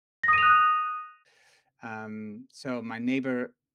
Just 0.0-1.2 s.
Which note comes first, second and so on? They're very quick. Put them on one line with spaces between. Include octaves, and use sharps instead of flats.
A#6 D#6 D#7 F7 F#6